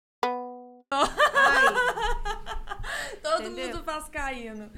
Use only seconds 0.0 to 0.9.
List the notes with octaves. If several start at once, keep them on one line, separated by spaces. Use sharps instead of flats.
B3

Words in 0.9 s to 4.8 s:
Ai, Todo Entendeu? mundo vascaíno.